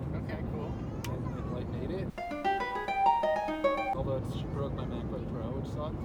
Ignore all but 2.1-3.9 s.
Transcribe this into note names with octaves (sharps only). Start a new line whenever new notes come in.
F5
D4
G4
B4
G#4
G5
A#5
D#5
G#5
D#4
C#5
G5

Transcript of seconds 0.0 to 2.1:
Okay. Cool. and like, like made it.